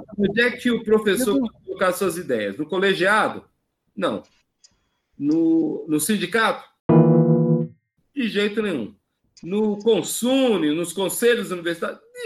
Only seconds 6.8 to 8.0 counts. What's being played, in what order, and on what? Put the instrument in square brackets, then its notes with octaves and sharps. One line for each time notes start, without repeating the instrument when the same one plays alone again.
[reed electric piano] D#3 E3 A#3 F4 B4